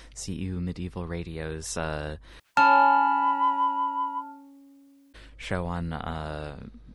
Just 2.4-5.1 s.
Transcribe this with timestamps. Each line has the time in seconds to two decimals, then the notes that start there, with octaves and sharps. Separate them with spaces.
2.57 C#4 A5 B5 F6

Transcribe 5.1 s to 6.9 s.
show on uh,